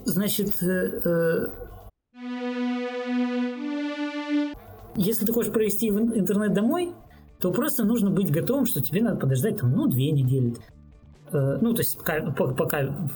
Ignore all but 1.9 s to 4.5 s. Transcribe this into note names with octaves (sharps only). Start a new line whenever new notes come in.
B3
D4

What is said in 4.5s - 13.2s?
если ты хочешь провести интернет домой, то просто нужно быть готовым, что тебе надо подождать там, ну, две недели. Э, ну, то есть пока,